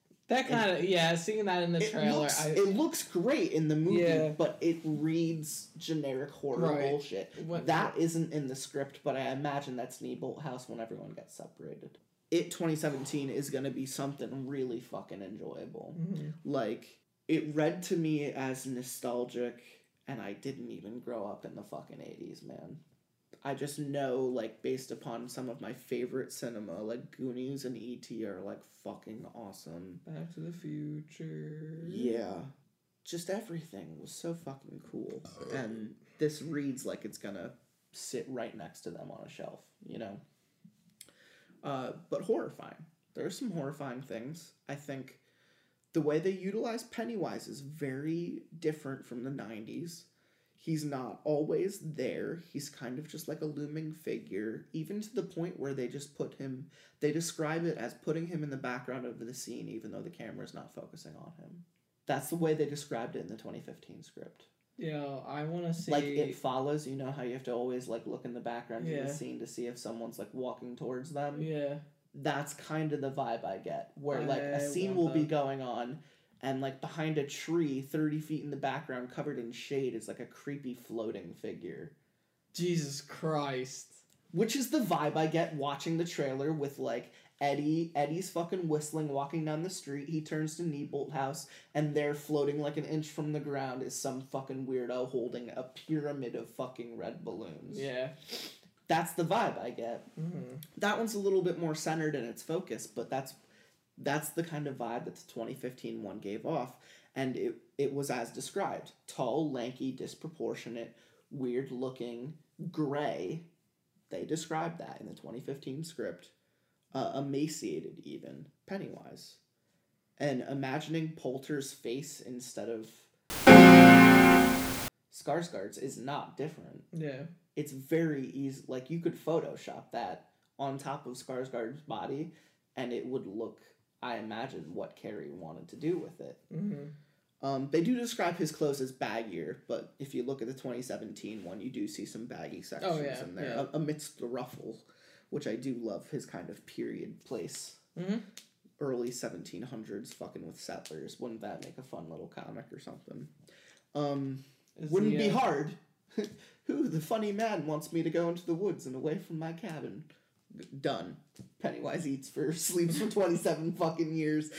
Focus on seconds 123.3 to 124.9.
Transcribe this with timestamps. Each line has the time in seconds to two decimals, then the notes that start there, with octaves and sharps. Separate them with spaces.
123.47 A#2 F3 G#3 C4 F#4